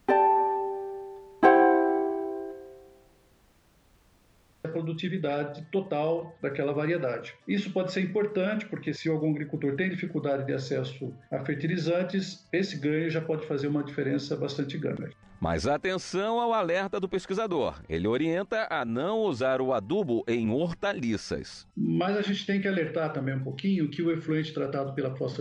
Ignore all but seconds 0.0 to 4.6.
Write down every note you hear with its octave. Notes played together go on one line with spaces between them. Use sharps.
G4 D5 A5
E4 G4 C5 F#5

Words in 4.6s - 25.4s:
a produtividade total daquela variedade. Isso pode ser importante porque se algum agricultor tem dificuldade de acesso a fertilizantes, esse ganho já pode fazer uma diferença bastante grande. Mas atenção ao alerta do pesquisador. Ele orienta a não usar o adubo em hortaliças. Mas a gente tem que alertar também um pouquinho que o efluente tratado pela fossa